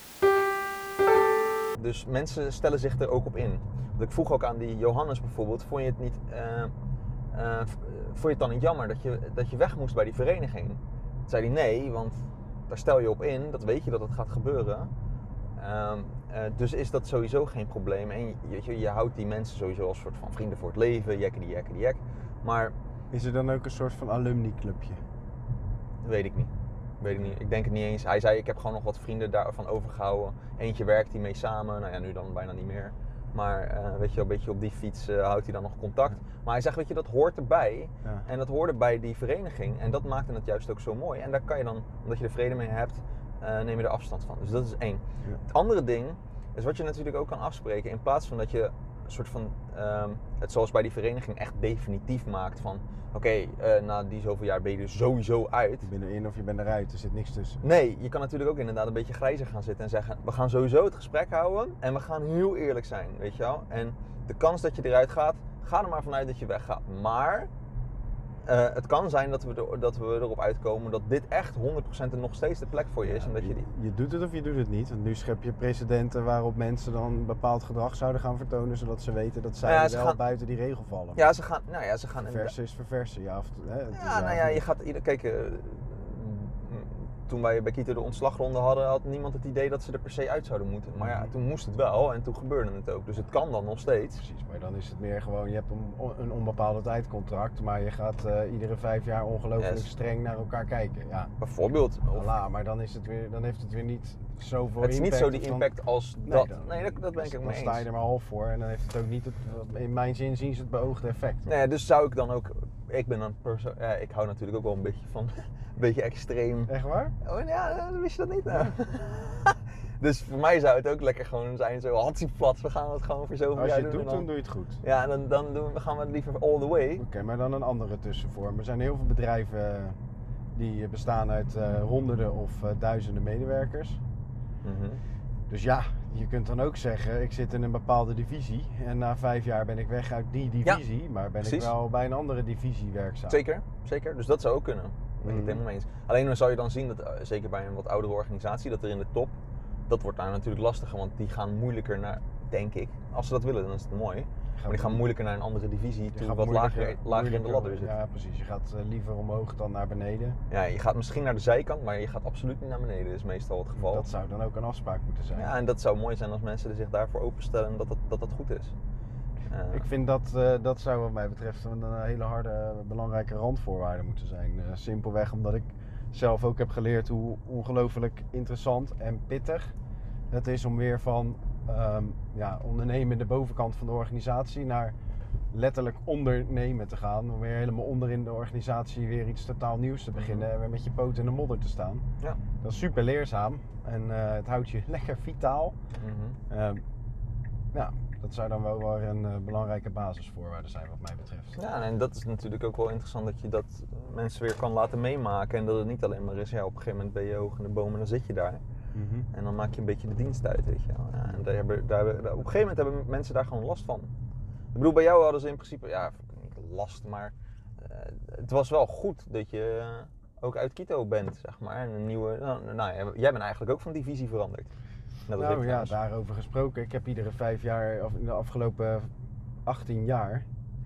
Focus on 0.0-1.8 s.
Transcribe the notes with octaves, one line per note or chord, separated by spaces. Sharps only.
G4
G4
A4
G4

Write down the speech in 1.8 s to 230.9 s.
Dus mensen stellen zich er ook op in. Want ik vroeg ook aan die Johannes bijvoorbeeld, vond je het niet, eh, eh, vond je het dan niet jammer dat je, dat je weg moest bij die vereniging? Toen zei hij nee, want daar stel je op in, dat weet je dat het gaat gebeuren. Ehm, eh, dus is dat sowieso geen probleem. En je, je, je houdt die mensen sowieso als soort van vrienden voor het leven, jekke die jekke die jek. Maar Is er dan ook een soort van alumni-clubje? weet ik niet. Weet ik niet. Ik denk het niet eens. Hij zei, ik heb gewoon nog wat vrienden daarvan overgehouden. Eentje werkt hij mee samen. Nou ja, nu dan bijna niet meer. Maar eh, weet je een beetje op die fiets eh, houdt hij dan nog contact. Maar hij zegt, weet je, dat hoort erbij. Ja. En dat hoorde bij die vereniging. En dat maakte het juist ook zo mooi. En daar kan je dan, omdat je er vrede mee hebt, eh, neem je er afstand van. Dus dat is één. Ja. Het andere ding is wat je natuurlijk ook kan afspreken. In plaats van dat je soort van ehm, het zoals bij die vereniging echt definitief maakt. Van oké, eh, na die zoveel jaar ben je er sowieso uit. Je bent erin of je bent eruit, er zit niks tussen. Nee, je kan natuurlijk ook inderdaad een beetje grijzer gaan zitten en zeggen: we gaan sowieso het gesprek houden en we gaan heel eerlijk zijn, weet je wel. En de kans dat je eruit gaat, ga er maar vanuit dat je weggaat. Maar eh, het kan zijn dat we, er, dat we erop uitkomen dat dit echt 100% er nog steeds de plek voor je is. en dat je die... je doet het of je doet het niet. Want nu schep je precedenten waarop mensen dan bepaald gedrag zouden gaan vertonen, zodat ze weten dat zij Ja, ze wel gaan- buiten die regel vallen. Ja, ze gaan. Nou ja, ze gaan Verversen is verversen, ja. Of, hè, Ja, nou ja, je gaat. Kijk, eh, toen wij bij Kito de ontslagronde hadden, had niemand het idee dat ze er per se uit zouden moeten. Maar ja, toen moest het wel en toen gebeurde het ook. Dus het kan dan nog steeds. Precies, maar dan is het meer gewoon, je hebt een, een onbepaalde tijdcontract, maar je gaat eh, iedere vijf jaar ongelooflijk Yes. streng naar elkaar kijken. Ja, Bijvoorbeeld. Of, voilà, maar dan, is het weer, dan heeft het weer niet zoveel het is niet zo die dan- impact als Nee, dat. dan- nee, dat, dat ben ik dan ook mee sta je eens. er maar half voor en dan heeft het ook niet, het, in mijn zin zien ze het beoogde effect. Nee, dus zou ik dan ook. Ik ben dan perso ja, ik hou natuurlijk ook wel een beetje van. een beetje extreem. Echt waar? Oh ja, wist je dat niet? Nou. dus voor mij zou het ook lekker gewoon zijn, zo plat. We gaan het gewoon voor zoveel Als je het doen. doet, dan doe je het goed. Ja, dan, dan doen we, gaan we het liever all the way. Oké, maar dan een andere tussenvorm. Er zijn heel veel bedrijven eh, die bestaan uit eh, honderden of eh, duizenden medewerkers. Mhm. Dus ja, je kunt dan ook zeggen, ik zit in een bepaalde divisie en na vijf jaar ben ik weg uit die divisie, maar ben ik wel bij een andere divisie werkzaam. Zeker, zeker. Dus dat zou ook kunnen. Daar ben ik het Mhm. helemaal mee eens. Alleen dan zou je dan zien dat, eh, zeker bij een wat oudere organisatie, dat er in de top, dat wordt daar natuurlijk lastiger, want die gaan moeilijker naar, denk ik, als ze dat willen, dan is het mooi. Maar die gaan moeilijker naar een andere divisie toe, gaat wat lager, lager in de ladder zit. Ja. Ja, precies. Je gaat eh, liever omhoog dan naar beneden. je gaat misschien naar de zijkant, maar je gaat absoluut niet naar beneden, is meestal het geval. Dat zou dan ook een afspraak moeten zijn. Ja, en dat zou mooi zijn als mensen zich daarvoor openstellen en dat dat, dat, dat goed is. Eh, Ik vind dat, eh, dat zou wat mij betreft een, hele harde, belangrijke randvoorwaarde moeten zijn. Eh, simpelweg omdat ik zelf ook heb geleerd hoe ongelooflijk interessant en pittig het is om weer van ehm, ja, ondernemen de bovenkant van de organisatie naar letterlijk ondernemen te gaan. Om weer helemaal onder in de organisatie weer iets totaal nieuws te beginnen en weer met je poot in de modder te staan. ja. Dat is super leerzaam en het houdt je lekker vitaal. Mhm. Ehm, ja, dat zou dan wel weer een eh, belangrijke basisvoorwaarde zijn wat mij betreft. Ja, en dat is natuurlijk ook wel interessant dat je dat mensen weer kan laten meemaken. En dat het niet alleen maar is, ja, op een gegeven moment ben je hoog in de bomen en dan zit je daar. Mhm. En dan maak je een beetje de dienst uit, weet je wel. Ja, en daar hebben, daar hebben, op een gegeven moment hebben mensen daar gewoon last van. Ik bedoel, bij jou hadden ze in principe, ja, niet last, maar eh, het was wel goed dat je eh, ook uit Quito bent, zeg maar. En een nieuwe, nou, nou ja, jij bent eigenlijk ook van divisie veranderd. Net ik Nou ja, daarover gesproken. Ik heb iedere vijf jaar, of in de afgelopen 18 jaar,